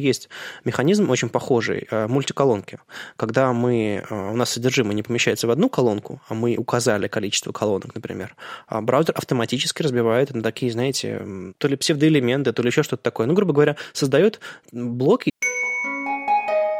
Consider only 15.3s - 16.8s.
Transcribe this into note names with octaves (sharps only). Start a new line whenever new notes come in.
B4 C#7
B5
C#4
G#5
G#5
D#5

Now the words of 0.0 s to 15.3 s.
есть механизм очень похожий, э, мультиколонки. Когда мы, э, у нас содержимое не помещается в одну колонку, а мы указали количество колонок, например, а браузер автоматически разбивает на такие, знаете, то ли псевдоэлементы, то ли еще что-то такое. Ну, грубо говоря, создает блоки,